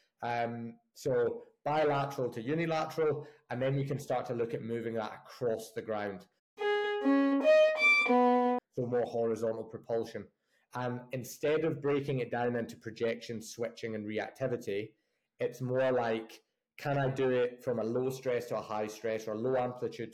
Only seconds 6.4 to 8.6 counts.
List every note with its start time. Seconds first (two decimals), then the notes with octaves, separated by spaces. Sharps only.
6.59 G#4
7.03 C#4
7.43 D#5
7.77 D6
8.10 B3